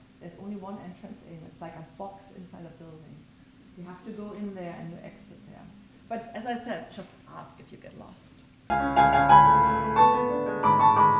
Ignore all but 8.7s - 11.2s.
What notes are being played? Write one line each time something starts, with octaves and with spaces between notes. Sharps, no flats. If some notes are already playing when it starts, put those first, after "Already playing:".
Already playing: C#2 F5 G#5
C#4
C#2 F5 G#5
C#4 F5 G#5
C#2 G#5 B5
A3
A3
A3
B3 A5 C#6
B3
D4
G#3
G#2 B5 D6
G#2 A5 C#6
G#3 B5 D6